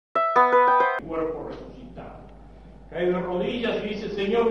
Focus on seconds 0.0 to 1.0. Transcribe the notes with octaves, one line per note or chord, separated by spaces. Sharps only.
E5
B3
B4
G5
C5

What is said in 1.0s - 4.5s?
cuerpo resucitado. Cae de rodillas y dice, Señor